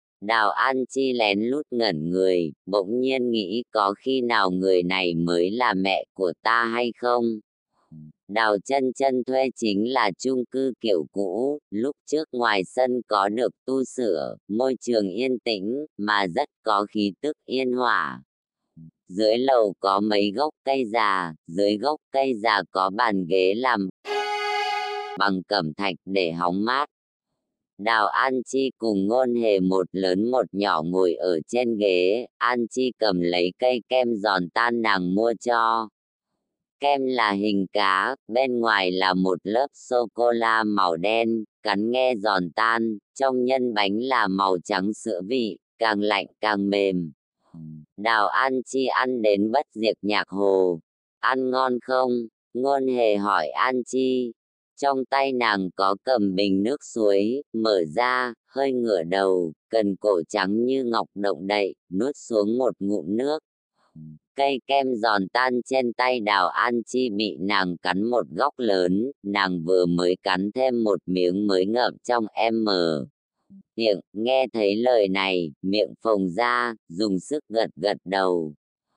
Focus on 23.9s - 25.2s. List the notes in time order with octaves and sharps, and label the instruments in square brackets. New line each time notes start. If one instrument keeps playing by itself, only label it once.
[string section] G#4 F#5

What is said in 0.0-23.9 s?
Đào An Chi lén lút ngẩn người, bỗng nhiên nghĩ có khi nào người này mới là mẹ của ta hay không? Đào chân chân thuê chính là chung cư kiểu cũ, lúc trước ngoài sân có được tu sửa, môi trường yên tĩnh, mà rất có khí tức yên hòa dưới lầu có mấy gốc cây già, dưới gốc cây già có bàn ghế làm